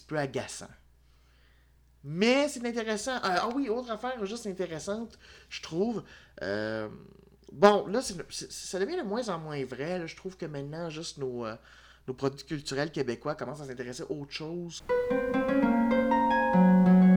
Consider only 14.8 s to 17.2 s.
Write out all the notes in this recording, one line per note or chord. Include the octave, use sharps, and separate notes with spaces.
B4
C4
C4
C#4
A#3
C5
A#5
G#5
F#3
F#3
C#5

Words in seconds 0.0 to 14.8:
peu agaçant. Mais c'est intéressant. Euh, ah oui, autre affaire juste intéressante, je trouve. Euh, bon, là, ça devient de moins en moins vrai. Je trouve que maintenant, juste nos, euh, nos produits culturels québécois commencent à s'intéresser à autre chose